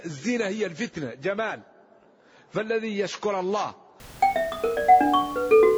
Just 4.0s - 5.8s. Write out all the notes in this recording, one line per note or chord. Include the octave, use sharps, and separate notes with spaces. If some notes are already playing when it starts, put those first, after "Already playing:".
G5
E5
D#6
A#4
D5
F#5
D4
C#6
B4
A4
F#4